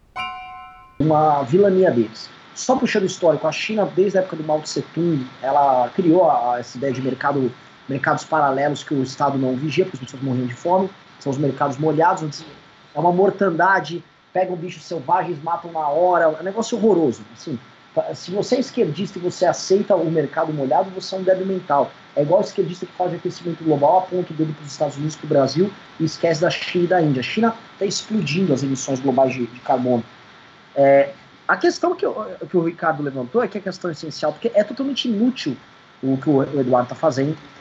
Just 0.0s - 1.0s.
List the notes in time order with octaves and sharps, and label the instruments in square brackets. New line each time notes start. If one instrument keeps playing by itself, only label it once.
[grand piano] F#5 C6 E6 D7 F7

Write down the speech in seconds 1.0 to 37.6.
uma vilania deles. Só puxando o histórico, a China, desde a época do Mao Tse Tung, ela criou a, essa ideia de mercado, mercados paralelos que o Estado não vigia, porque as pessoas morriam de fome, são os mercados molhados, onde é uma mortandade, pegam bichos selvagens, matam na hora, é um negócio horroroso. Assim, se você é esquerdista e você aceita o mercado molhado, você é um débil mental. É igual o esquerdista que faz de aquecimento global, aponta o dedo para os Estados Unidos, para o Brasil e esquece da China e da Índia. A China está explodindo as emissões globais de, de carbono. É, a questão que, eu, que, o Ricardo levantou é que é a questão essencial, porque é totalmente inútil o que o Eduardo está fazendo.